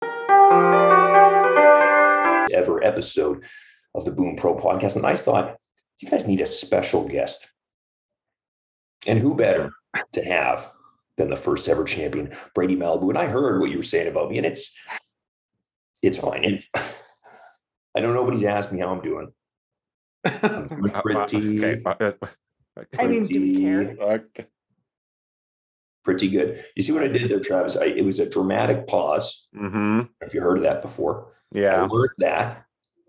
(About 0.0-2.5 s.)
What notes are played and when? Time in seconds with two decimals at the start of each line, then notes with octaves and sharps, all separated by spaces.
0.02 A#4
0.29 G4
0.50 F3
0.72 D5
0.90 F#4
1.14 G4
1.44 B4
1.56 D4
1.81 C5
2.25 E4